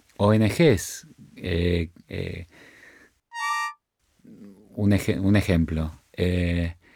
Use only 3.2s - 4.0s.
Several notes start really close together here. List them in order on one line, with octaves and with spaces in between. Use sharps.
A#5 A5 D6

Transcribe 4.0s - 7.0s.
un, eje- un ejemplo, eh,